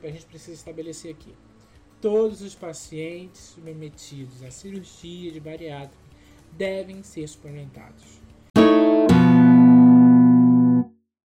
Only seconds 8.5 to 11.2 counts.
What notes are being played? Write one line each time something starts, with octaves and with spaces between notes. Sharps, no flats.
A3 D#4 E4 C#5
B2 F3 B3